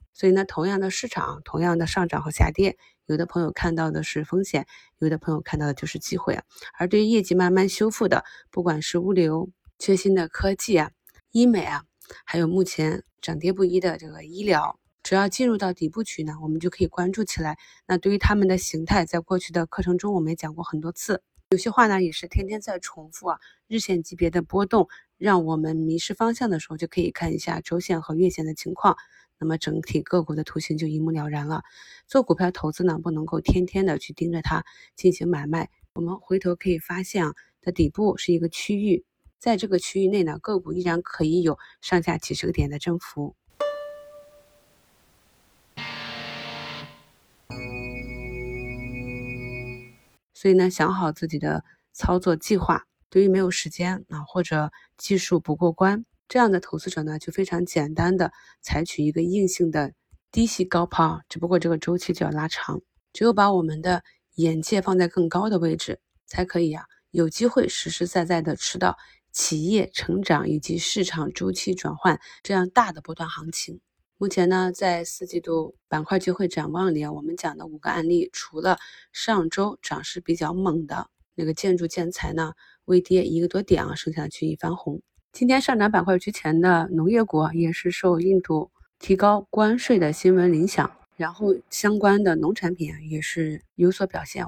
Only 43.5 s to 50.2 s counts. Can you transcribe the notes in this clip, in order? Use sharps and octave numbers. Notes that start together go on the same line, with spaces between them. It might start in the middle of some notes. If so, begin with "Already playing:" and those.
D5
D3 A#3
A1 B2 C#7 D#7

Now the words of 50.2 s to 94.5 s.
所以呢，想好自己的操作计划。对于没有时间啊，或者技术不过关这样的投资者呢，就非常简单的采取一个硬性的。低吸高抛，只不过这个周期就要拉长。只有把我们的眼界放在更高的位置，才可以啊，有机会实实在在的吃到企业成长以及市场周期转换这样大的波段行情。目前呢，在四季度板块机会展望里啊，我们讲的五个案例，除了上周涨势比较猛的那个建筑建材呢，微跌一个多点啊，剩下的区域翻红。今天上涨板块居前的农业股也是受印度。提高关税的新闻影响，然后相关的农产品也是有所表现。